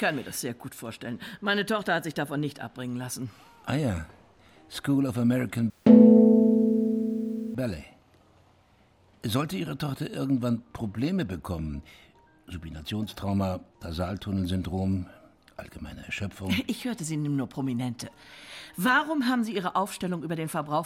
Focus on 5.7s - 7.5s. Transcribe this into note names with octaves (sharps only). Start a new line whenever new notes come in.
A3 B3